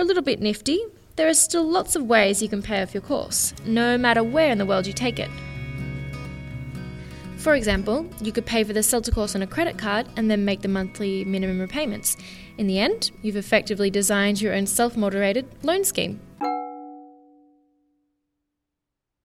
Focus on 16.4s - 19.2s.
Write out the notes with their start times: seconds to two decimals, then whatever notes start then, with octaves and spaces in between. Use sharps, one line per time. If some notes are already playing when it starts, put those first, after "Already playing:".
16.41 D4 B4 F#5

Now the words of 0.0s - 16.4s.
little bit nifty, there are still lots of ways you can pay off your course, no matter where in the world you take it. For example, you could pay for the CELTA course on a credit card and then make the monthly minimum repayments. In the end, you've effectively designed your own self moderated loan scheme.